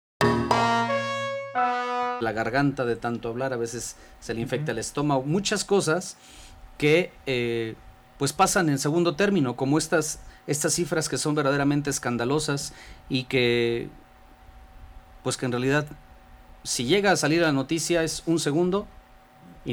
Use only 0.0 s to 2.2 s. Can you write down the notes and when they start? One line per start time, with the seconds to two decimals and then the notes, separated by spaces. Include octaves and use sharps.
0.21 D#2 A#2 C#3
0.51 A#2 A#3 B5
0.89 C#5
1.55 B3 F#5 E6